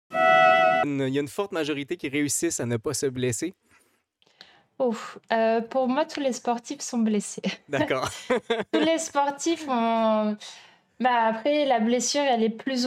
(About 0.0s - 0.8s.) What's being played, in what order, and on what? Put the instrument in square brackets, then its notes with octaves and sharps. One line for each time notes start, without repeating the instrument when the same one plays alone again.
[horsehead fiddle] E5 F#5